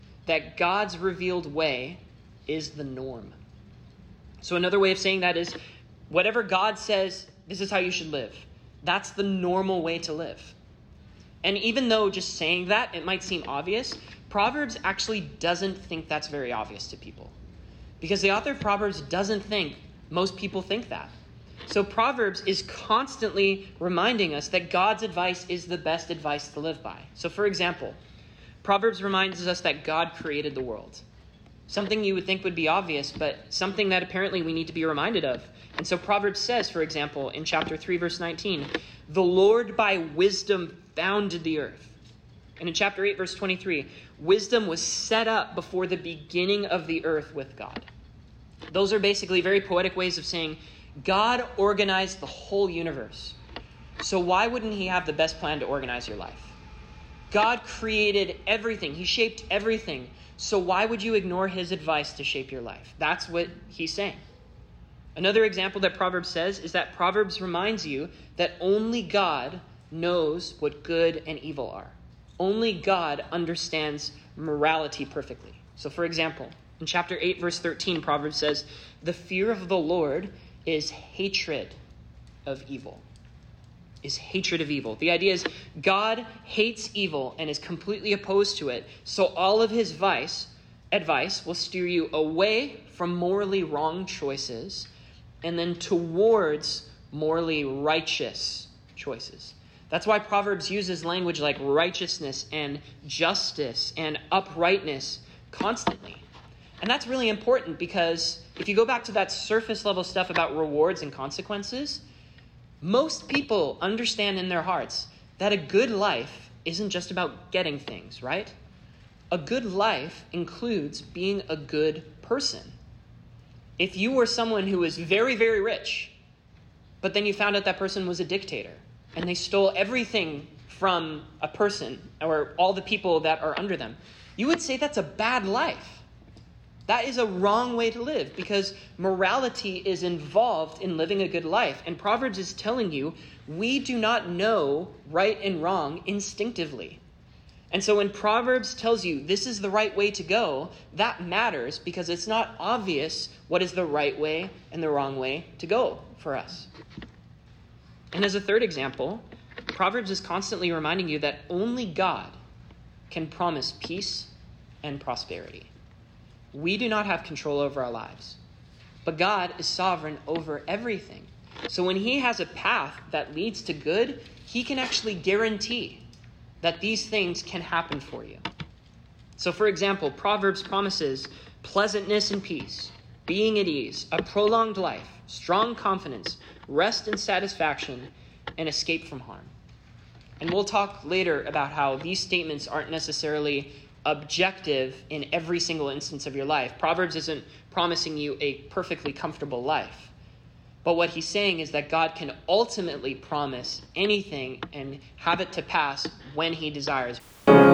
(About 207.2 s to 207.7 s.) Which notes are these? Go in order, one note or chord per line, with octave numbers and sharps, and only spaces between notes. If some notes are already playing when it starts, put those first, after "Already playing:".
C#3 F3 G#3 C#4